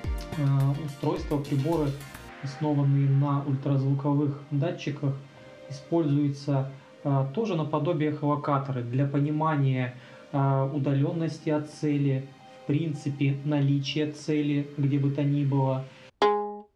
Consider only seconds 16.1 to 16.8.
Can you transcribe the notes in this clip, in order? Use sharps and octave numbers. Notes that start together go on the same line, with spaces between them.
G#3